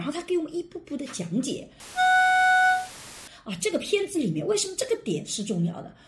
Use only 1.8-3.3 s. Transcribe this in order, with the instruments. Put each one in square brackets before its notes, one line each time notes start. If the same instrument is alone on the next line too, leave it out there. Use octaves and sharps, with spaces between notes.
[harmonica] F#5